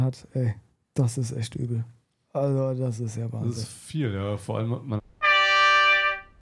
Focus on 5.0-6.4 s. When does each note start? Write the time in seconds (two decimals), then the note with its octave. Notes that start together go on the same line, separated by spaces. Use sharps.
5.23 G4 D5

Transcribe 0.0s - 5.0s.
hat. Ey, das ist echt übel. Also, das ist ja Das Wahnsinn. ist viel, ja. Vor allem, man